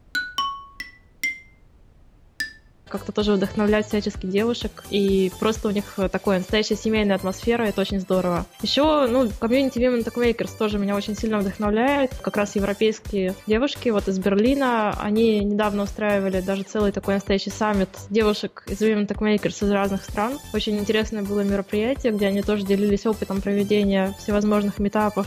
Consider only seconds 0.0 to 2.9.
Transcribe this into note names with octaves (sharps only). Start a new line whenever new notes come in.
F#6
C#6
B6
C7
A6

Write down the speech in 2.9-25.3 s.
как-то тоже вдохновлять всячески девушек. И просто у них такая настоящая семейная атмосфера, это очень здорово. Еще, ну, комьюнити Women Tech тоже меня очень сильно вдохновляет. Как раз европейские девушки вот из Берлина, они недавно устраивали даже целый такой настоящий саммит девушек из Women Tech из разных стран. Очень интересное было мероприятие, где они тоже делились опытом проведения всевозможных метапов,